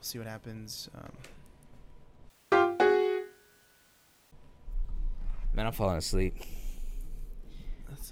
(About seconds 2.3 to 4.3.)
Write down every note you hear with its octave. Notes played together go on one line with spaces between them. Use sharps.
F4 G4
F#4 G#4